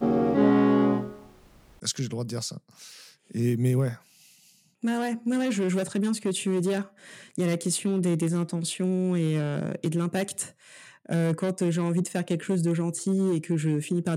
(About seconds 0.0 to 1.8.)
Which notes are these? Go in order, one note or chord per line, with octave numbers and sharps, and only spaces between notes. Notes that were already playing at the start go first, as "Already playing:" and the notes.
Already playing: D#2 C#3 F#3 A#3
B2 G#3 C#4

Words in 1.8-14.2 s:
est-ce que j'ai le droit de dire ça? Et mais ouais bah ouais, bah ouais je, je, vois très bien ce que tu veux dire. Il y a la question des, des intentions et, euh, et de l'impact. Euh, quand j'ai envie de faire quelque chose de gentil et que je finis par